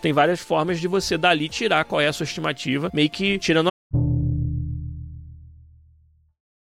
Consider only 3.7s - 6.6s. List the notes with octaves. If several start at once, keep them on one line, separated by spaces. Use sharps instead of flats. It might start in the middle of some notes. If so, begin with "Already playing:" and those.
D#1 B2 D#3 D4